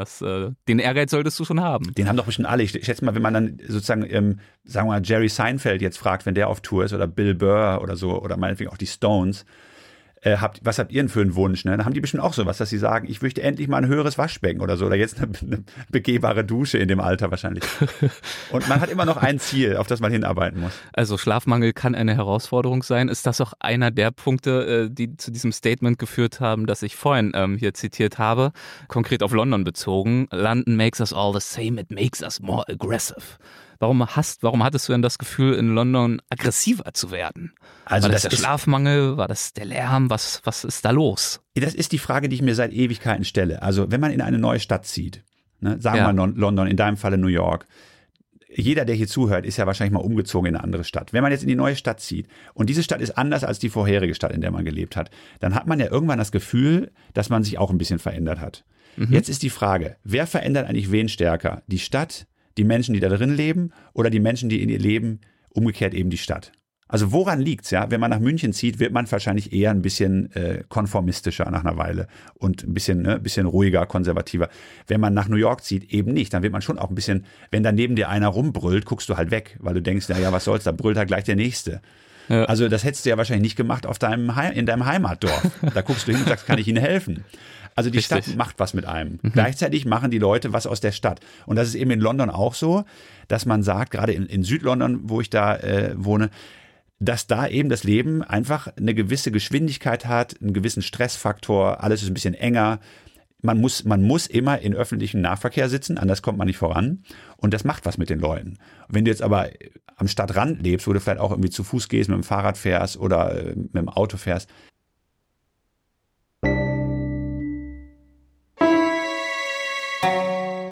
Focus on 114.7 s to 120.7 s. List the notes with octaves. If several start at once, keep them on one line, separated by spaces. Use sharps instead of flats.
C2 D4 B6
E4 C#5 B6
F#3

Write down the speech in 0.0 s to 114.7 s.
Das, äh, den Ehrgeiz solltest du schon haben. Den haben doch bestimmt alle. Ich schätze mal, wenn man dann sozusagen, ähm, sagen wir mal, Jerry Seinfeld jetzt fragt, wenn der auf Tour ist oder Bill Burr oder so oder meinetwegen auch die Stones, äh, habt, was habt ihr denn für einen Wunsch? Ne? Dann haben die bestimmt auch sowas, dass sie sagen, ich möchte endlich mal ein höheres Waschbecken oder so oder jetzt eine, eine begehbare Dusche in dem Alter wahrscheinlich. Und man hat immer noch ein Ziel, auf das man hinarbeiten muss. Also Schlafmangel kann eine Herausforderung sein. Ist das auch einer der Punkte, äh, die zu diesem Statement geführt haben, das ich vorhin ähm, hier zitiert habe, konkret auf London bezogen? London makes us all the same, it makes us more aggressive. Warum hast, warum hattest du denn das Gefühl, in London aggressiver zu werden? Also war das, das der Schlafmangel? War das der Lärm? Was, was ist da los? Das ist die Frage, die ich mir seit Ewigkeiten stelle. Also, wenn man in eine neue Stadt zieht, ne, sagen wir ja. mal London, in deinem Falle New York, jeder, der hier zuhört, ist ja wahrscheinlich mal umgezogen in eine andere Stadt. Wenn man jetzt in die neue Stadt zieht und diese Stadt ist anders als die vorherige Stadt, in der man gelebt hat, dann hat man ja irgendwann das Gefühl, dass man sich auch ein bisschen verändert hat. Mhm. Jetzt ist die Frage, wer verändert eigentlich wen stärker? Die Stadt die Menschen, die da drin leben oder die Menschen, die in ihr Leben, umgekehrt eben die Stadt. Also woran liegt's ja? Wenn man nach München zieht, wird man wahrscheinlich eher ein bisschen äh, konformistischer nach einer Weile und ein bisschen, ne, bisschen ruhiger, konservativer. Wenn man nach New York zieht, eben nicht. Dann wird man schon auch ein bisschen, wenn da neben dir einer rumbrüllt, guckst du halt weg, weil du denkst, na ja, was soll's, da brüllt halt gleich der Nächste. Ja. Also das hättest du ja wahrscheinlich nicht gemacht auf deinem Heim, in deinem Heimatdorf. Da guckst du hin und sagst, kann ich Ihnen helfen? Also die Richtig. Stadt macht was mit einem. Mhm. Gleichzeitig machen die Leute was aus der Stadt. Und das ist eben in London auch so, dass man sagt, gerade in, in Südlondon, wo ich da äh, wohne, dass da eben das Leben einfach eine gewisse Geschwindigkeit hat, einen gewissen Stressfaktor, alles ist ein bisschen enger. Man muss, man muss immer in öffentlichem Nahverkehr sitzen, anders kommt man nicht voran. Und das macht was mit den Leuten. Wenn du jetzt aber am Stadtrand lebst, wo du vielleicht auch irgendwie zu Fuß gehst, mit dem Fahrrad fährst oder äh, mit dem Auto fährst,